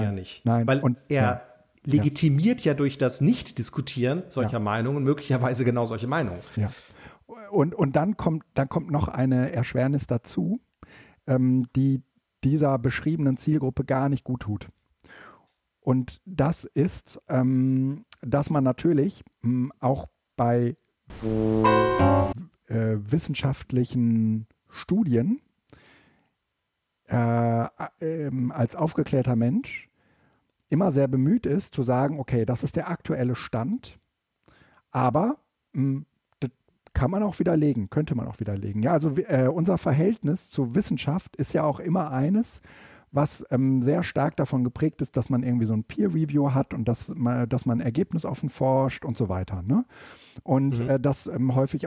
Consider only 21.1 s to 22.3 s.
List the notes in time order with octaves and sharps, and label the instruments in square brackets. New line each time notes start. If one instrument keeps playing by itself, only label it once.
[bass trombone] A2
[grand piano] F#4 C5 B5
[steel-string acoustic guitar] G2 [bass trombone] C#4